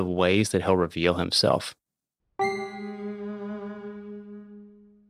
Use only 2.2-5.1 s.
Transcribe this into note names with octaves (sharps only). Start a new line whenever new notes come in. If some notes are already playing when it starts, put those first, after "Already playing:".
G#3 G4 B6 C7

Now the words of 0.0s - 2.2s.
ways that he'll reveal himself.